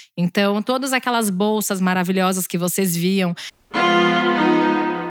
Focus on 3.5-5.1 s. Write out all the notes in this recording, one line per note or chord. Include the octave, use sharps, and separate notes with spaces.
F3 G#3 B3 F4
D#4